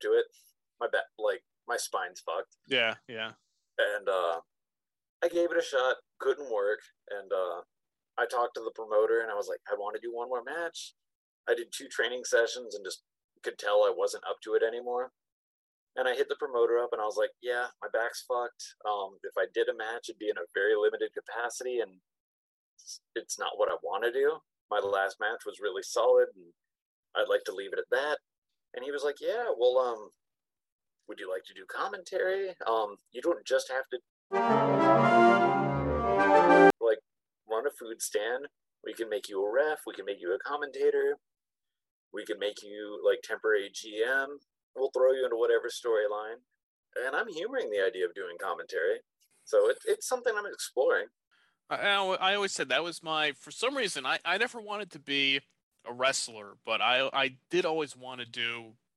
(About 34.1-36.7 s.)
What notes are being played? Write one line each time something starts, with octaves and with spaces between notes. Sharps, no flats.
G3 A#3 G4
C#3 A3 A4
G3
C#3 E4 E5
A#3
F4 F5
A#3
G3
C#3
C#3
D2
A#3
G3
D4 G4 G5
F3 A4 A5
D4 G4 G5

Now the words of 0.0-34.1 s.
to it. My back, like my spine's fucked. Yeah, yeah. And uh, I gave it a shot. Couldn't work, and uh, I talked to the promoter, and I was like, I want to do one more match I did two training sessions and just could tell I wasn't up to it anymore. And I hit the promoter up and I was like, yeah, my back's fucked. Um, if I did a match, it'd be in a very limited capacity and it's not what I want to do. My last match was really solid and I'd like to leave it at that. And he was like, yeah, well, um, would you like to do commentary? Um, you don't just have to